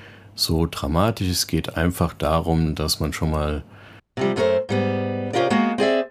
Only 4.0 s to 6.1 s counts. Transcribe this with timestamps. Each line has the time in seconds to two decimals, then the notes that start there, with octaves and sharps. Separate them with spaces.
4.17 C3 F3 G3
4.36 F#2 A3 D4 A4 A#4 C5
4.69 G#2 G3 B3
5.33 C3 C#4 F4 G4 A#4 D5
5.50 G#3 A#3 B3 F#4
5.78 C4 G#4 D5 E5